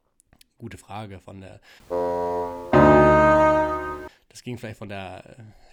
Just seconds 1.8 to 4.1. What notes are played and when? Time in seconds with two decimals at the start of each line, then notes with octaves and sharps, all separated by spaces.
1.91 F2
2.73 D2 D#4